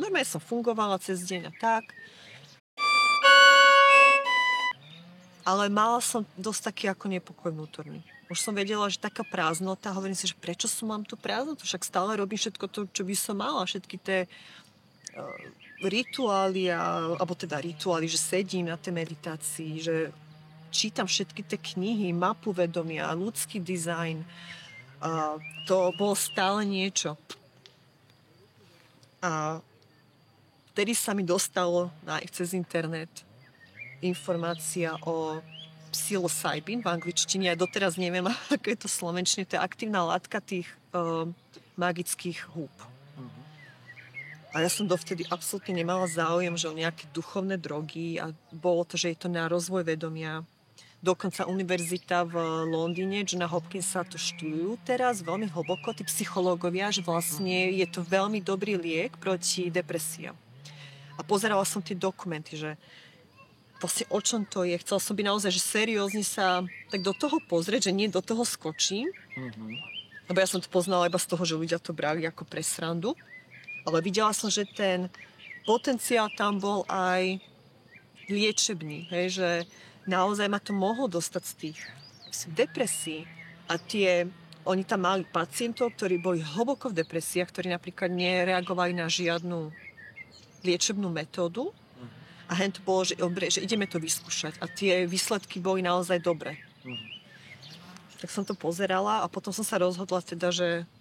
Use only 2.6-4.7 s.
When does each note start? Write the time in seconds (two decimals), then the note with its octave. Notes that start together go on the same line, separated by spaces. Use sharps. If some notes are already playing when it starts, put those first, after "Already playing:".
2.80 D6
3.24 C#5 F#6
3.90 E7
4.26 B5